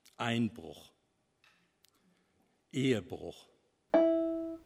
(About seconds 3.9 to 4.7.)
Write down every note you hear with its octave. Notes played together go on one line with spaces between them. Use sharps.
E4